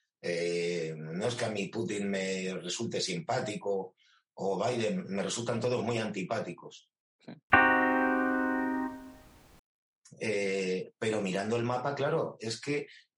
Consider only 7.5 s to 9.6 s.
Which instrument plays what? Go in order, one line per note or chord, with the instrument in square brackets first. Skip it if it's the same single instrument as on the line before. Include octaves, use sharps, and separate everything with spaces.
[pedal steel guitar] C4 D#4 F#4 G4